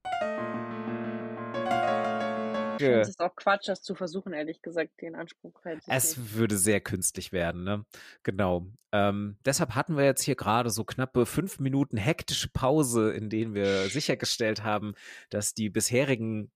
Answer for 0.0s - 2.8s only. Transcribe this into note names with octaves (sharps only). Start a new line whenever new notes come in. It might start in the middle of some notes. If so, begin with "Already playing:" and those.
F#5
F5
A3 D#5
A#2
A#2
A3
A#2
A3
A3
A#2
A#2 C#5
F#5
A#2 F5
D#5
A3 C#5
A3 F5
A3 C#5
A3
A3 C#5